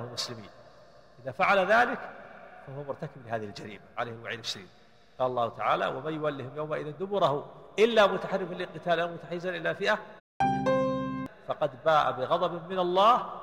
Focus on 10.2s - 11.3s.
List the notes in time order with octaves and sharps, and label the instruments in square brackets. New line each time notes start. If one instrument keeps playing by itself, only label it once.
[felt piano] D2 C3 G3 C4 [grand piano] G5
[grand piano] C5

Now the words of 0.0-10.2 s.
المسلمين. إذا فعل ذلك فهو مرتكب لهذه الجريمة عليه الوعيد الشديد قال الله تعالى ومن يولهم يومئذ دبره إلا متحرف للقتال أو متحيزا إلى فئة